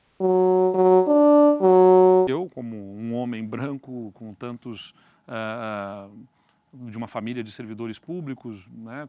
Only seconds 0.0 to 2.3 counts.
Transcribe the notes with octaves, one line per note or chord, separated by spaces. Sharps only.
F#3
F#3
D4
F#3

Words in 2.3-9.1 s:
eu, como um homem branco com tantos... Uh, de uma família de servidores públicos, né,